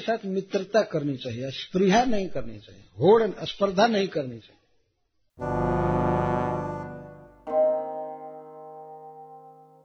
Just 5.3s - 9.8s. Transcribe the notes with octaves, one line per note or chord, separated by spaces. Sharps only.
G1 B2 F3 D4
D#3 C4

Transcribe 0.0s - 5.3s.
साथ मित्रता करनी चाहिए, स्पृहा नहीं करनी चाहिए, होड़, स्पर्धा नहीं करनी चाहिए।